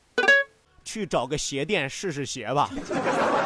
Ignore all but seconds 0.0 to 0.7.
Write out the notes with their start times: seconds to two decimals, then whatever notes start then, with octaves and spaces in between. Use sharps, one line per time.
0.18 B4
0.23 G4
0.28 C#5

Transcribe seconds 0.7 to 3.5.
去找个鞋店试试鞋吧。